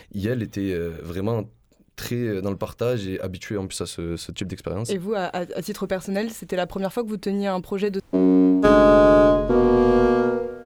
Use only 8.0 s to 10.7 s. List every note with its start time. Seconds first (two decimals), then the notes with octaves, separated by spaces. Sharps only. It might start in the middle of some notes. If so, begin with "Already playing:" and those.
8.13 F#2
8.64 F1 D2 G#3
9.50 B2 A#3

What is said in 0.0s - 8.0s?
elle était euh, vraiment très euh, dans le partage et habituée en plus à ce, ce type d'expérience. Et vous, à, titre personnel, c'était la première fois que vous teniez un projet de